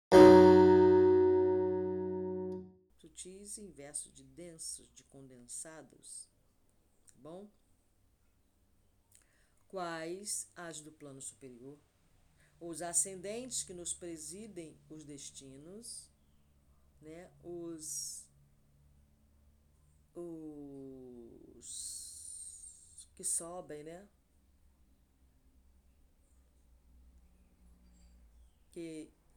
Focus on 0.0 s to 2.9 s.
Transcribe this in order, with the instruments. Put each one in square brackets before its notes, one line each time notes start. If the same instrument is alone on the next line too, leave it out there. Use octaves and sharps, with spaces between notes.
[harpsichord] F#2 F#3 D#4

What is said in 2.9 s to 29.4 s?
Sutis inverso de densos, de condensados. Tá bom? Quais as do plano superior, os ascendentes que nos presidem os destinos, né? Os os que sobem, né? Que